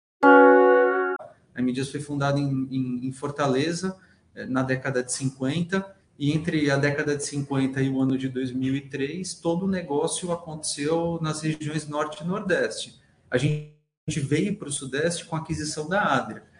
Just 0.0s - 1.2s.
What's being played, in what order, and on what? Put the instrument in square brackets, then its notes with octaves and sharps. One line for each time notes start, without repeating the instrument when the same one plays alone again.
[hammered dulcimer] C#4 [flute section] F#4 [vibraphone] B4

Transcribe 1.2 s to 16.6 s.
A Midias foi fundada em, em, em Fortaleza eh, na década de 50, e entre a década de 50 e o ano de 2003, todo o negócio aconteceu nas regiões Norte e Nordeste. A gente veio para o Sudeste com a aquisição da Adria.